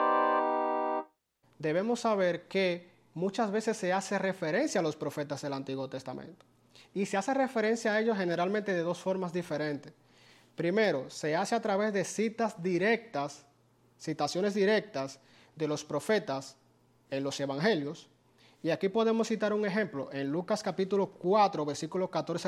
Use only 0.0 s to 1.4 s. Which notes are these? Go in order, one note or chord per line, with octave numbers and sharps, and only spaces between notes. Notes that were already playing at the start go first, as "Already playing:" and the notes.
Already playing: B3 D#4 G4 C5 D5